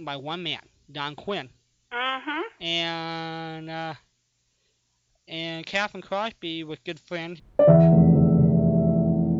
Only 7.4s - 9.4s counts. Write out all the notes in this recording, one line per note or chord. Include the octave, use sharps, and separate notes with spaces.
D5
E2 E5
F1
E2
C3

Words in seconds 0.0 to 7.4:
by one man, Don Quinn, Mm-hmm. and uh, and Catherine Crosby was good friends,